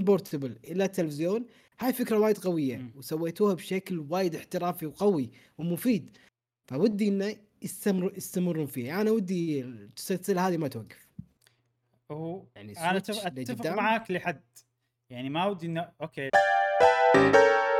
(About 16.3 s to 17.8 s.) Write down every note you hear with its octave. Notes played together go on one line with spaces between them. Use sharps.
D5 F5 G5 G#6 A6
B4 E5 G5 A5
G#1 C#4 G4 A#6
A4 A#4 C#5 G5 A#5 G6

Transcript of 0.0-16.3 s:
portable إلى تلفزيون هاي فكرة وايد قوية. وسويتوها بشكل وايد احترافي وقوي ومفيد. فودي إنه يستمر يستمرون فيه. أنا ودي السلسلة هذه ما توقف. هو يعني أنا أتفق. معاك لحد. يعني ما ودي إنه أوكي